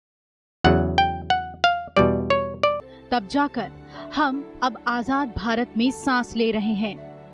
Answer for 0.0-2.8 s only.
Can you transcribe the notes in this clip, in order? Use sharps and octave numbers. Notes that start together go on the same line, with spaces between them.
E2 C#3 F#3 F#5
G5
F#5
F5
E2 B2 G3 D5
C#5
D5